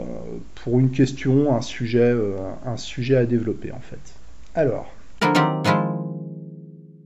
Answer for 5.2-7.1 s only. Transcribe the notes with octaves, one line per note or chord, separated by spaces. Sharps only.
D3 F3 A#3 E4 A#4
D#3 F#3 C4 F4 G4
D#3 F3 G#3 E4 F4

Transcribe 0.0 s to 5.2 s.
pour une question, un sujet, un sujet à développer en fait. Alors,